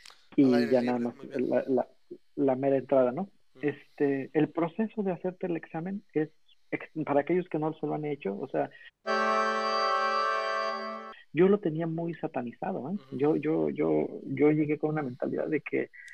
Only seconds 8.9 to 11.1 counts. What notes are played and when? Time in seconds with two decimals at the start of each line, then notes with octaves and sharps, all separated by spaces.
9.07 A3 G4 C#5 D5 E5 G6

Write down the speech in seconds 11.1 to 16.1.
yo lo tenía muy satanizado, ¿eh? uh -huh. yo, yo, yo, yo llegué con una mentalidad de que,